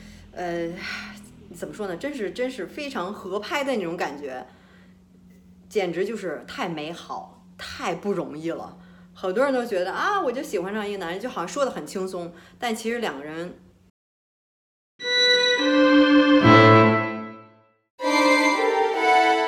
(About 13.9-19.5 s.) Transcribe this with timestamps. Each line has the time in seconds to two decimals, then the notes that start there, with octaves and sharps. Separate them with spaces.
15.04 B4 B6
15.62 D4 C5
16.42 A2 E4
18.03 D4 D#4 C5 B5 D6 C7
18.53 G4 A4 A#4
18.96 E4 A4 F#5 B5